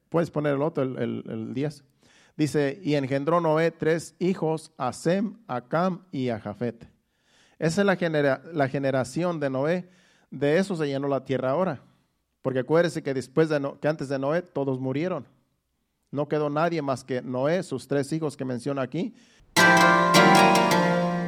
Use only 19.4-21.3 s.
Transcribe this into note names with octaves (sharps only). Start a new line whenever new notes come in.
F3 E4 G4 C5 D5
F4 C5
F#3 G3 A#3 E4 F4
A#3 G#5 A#5
A#3
F3